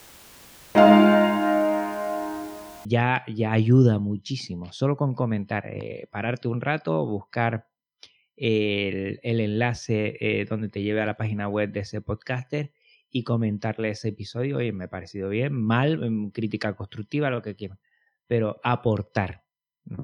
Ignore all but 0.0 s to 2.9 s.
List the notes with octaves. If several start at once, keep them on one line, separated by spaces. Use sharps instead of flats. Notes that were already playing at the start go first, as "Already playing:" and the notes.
G#3 D#4 F4 F5